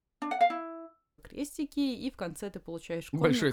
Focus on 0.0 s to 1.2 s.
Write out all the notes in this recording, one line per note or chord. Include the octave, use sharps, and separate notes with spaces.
D4
F#5
F5
E4